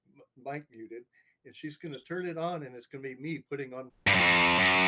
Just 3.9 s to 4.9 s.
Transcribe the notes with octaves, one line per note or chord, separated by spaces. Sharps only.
G2
F#2
F2
F#2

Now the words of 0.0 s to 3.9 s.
mic muted, and she's going to turn it on, and it's going to be me putting on